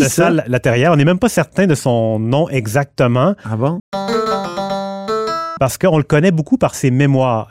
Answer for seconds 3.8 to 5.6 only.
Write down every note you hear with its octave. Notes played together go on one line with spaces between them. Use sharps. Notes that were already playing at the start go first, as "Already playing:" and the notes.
G3
A#3
A3
A3
G3
F3
G3
G3
A3
E4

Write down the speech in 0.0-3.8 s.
Salle Laterrière? On n'est même pas certain de son nom exactement Ah bon?